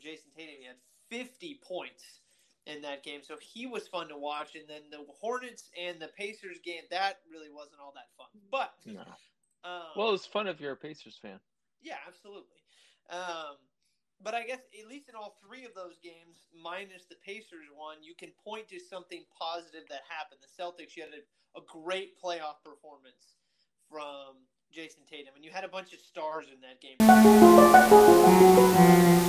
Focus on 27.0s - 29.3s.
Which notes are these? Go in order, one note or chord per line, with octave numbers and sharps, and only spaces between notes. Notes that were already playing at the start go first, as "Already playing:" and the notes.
Already playing: A3
F#5
G#4
F4
D5
F#5
G#4
F4
F#3 F#5
F#4
B4
F3 F#4
F#5
F#4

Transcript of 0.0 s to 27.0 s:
Jayson Tatum. He had 50 points in that game, so he was fun to watch. And then the Hornets and the Pacers game, that really wasn't all that fun. But no. um, well, it's fun if you're a Pacers fan. Yeah, absolutely. Um, but I guess at least in all three of those games, minus the Pacers one, you can point to something positive that happened. The Celtics, you had a, a great playoff performance from Jayson Tatum, and you had a bunch of stars in that game: